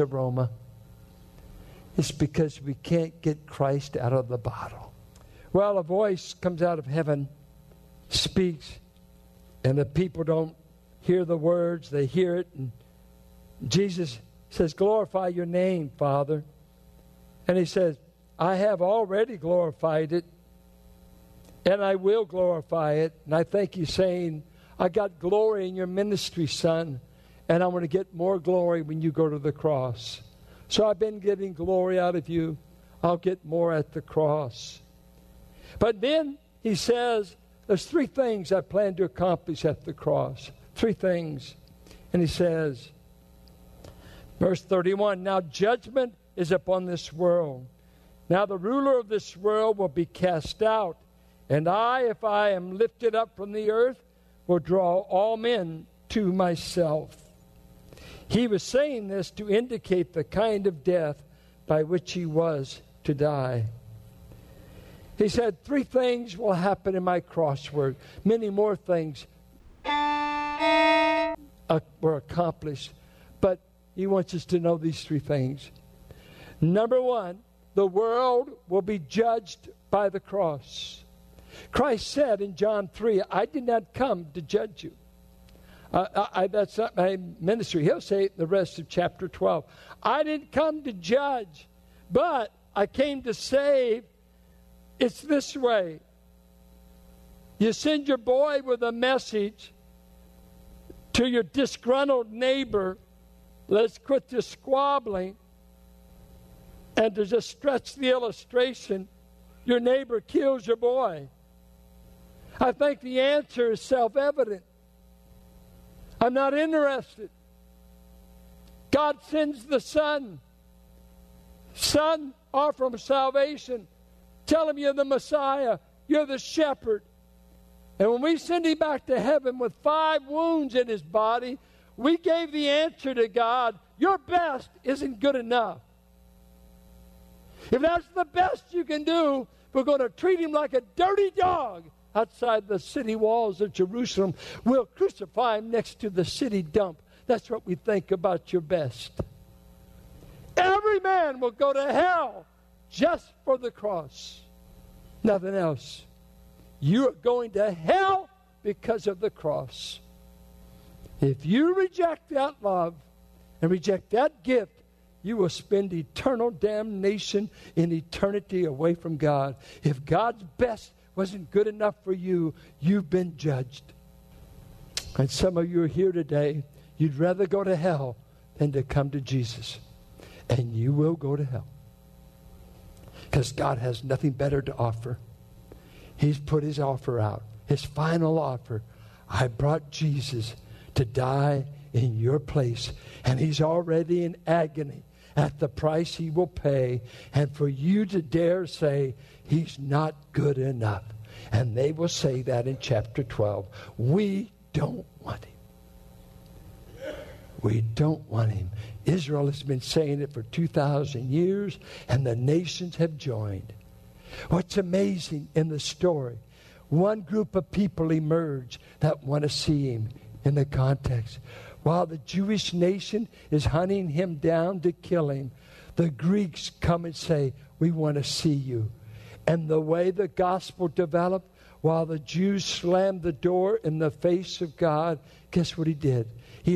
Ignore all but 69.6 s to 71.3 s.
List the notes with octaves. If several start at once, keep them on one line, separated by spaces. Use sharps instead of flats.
D4
D#4 E5